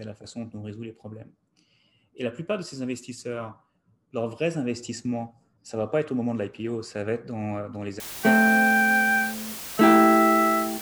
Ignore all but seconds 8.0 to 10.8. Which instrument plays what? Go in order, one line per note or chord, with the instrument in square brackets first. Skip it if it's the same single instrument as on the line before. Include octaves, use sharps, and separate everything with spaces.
[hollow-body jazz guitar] A3 C4 [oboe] G5
[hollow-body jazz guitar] A3 E4 G4 [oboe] E5